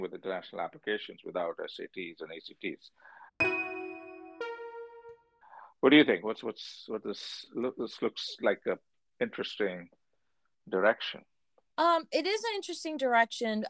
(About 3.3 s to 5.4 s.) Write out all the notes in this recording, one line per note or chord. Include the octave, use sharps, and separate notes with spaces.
E4 F#4 D#7
A#4